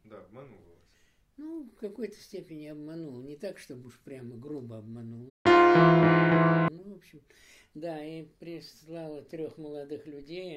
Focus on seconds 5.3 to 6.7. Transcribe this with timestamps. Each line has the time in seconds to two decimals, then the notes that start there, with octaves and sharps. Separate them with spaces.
5.45 G#2 F4
5.75 E3
6.03 G#2
6.32 E3